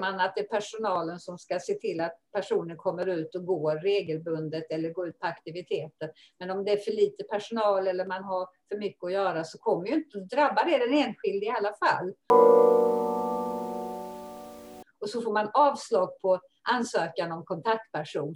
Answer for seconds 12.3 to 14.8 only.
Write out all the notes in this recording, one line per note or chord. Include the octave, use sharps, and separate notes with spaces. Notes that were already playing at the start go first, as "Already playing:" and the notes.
Already playing: A#2 F#3 B3 D4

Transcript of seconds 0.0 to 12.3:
man att det är personalen som ska se till att personen kommer ut och går regelbundet eller går ut på aktiviteter. Men om det är för lite personal eller man har för mycket att göra så kommer ju inte, drabbar det den enskilde i alla fall.